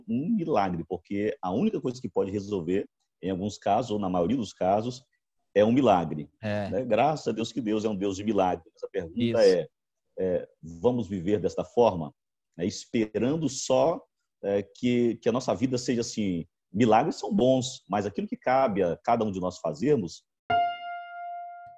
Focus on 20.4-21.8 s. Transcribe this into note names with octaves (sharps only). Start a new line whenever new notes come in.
F5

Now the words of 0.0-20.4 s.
um milagre, porque a única coisa que pode resolver, em alguns casos, ou na maioria dos casos, é um milagre. É. Né? Graças a Deus que Deus é um Deus de milagres. A pergunta é, é, vamos viver desta forma? É, esperando só é, que, que a nossa vida seja assim. Milagres são bons, mas aquilo que cabe a cada um de nós fazermos,